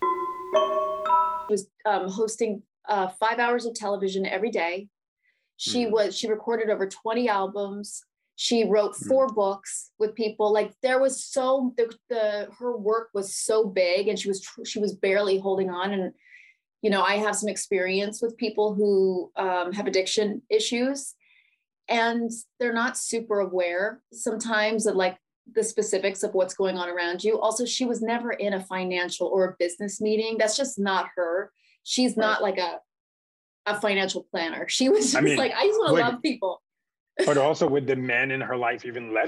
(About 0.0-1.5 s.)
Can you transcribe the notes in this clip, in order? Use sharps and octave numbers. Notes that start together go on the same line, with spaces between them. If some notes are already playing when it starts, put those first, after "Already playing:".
F#4
G4 D#5 C#6
B5 E6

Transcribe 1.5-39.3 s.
was um, hosting uh, five hours of television every day. She mm was she recorded over 20 albums. She wrote hmm. four mm books with people. Like there was so the, the her work was so big, and she was she was barely holding on. And you know, I have some experience with people who um, have addiction issues and they're not super aware sometimes of like the specifics of what's going on around you. Also, she was never in a financial or a business meeting. That's just not her. She's right. not like a a financial planner. She was just I mean, like, I just want to love people. but also, would the men in her life even let